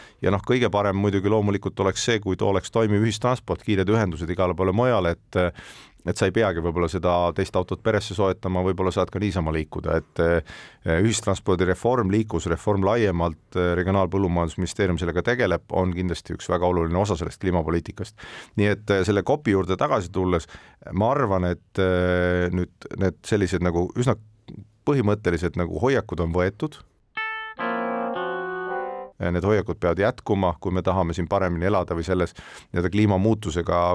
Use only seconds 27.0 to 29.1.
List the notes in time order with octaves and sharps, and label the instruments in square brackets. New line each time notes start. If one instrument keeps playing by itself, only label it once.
[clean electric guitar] A4
[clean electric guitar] F3 E4 F4 [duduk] A#3 [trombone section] C4 C#4
[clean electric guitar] F3 [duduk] F#4
[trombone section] G3 B3 C4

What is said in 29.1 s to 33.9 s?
need hoiakud peavad jätkuma, kui me tahame siin paremini elada või selles nii-öelda kliimamuutusega